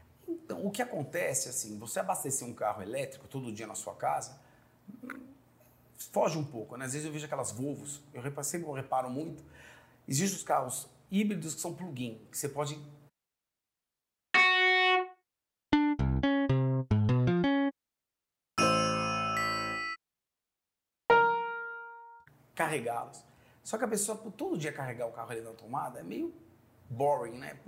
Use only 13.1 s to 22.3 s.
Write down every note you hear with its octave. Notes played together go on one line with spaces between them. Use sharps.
F#4
D4
C2
C#4
C3
G#2
B2
F3
C#4
A1 C5 E6 D#7 F7
B6
A#4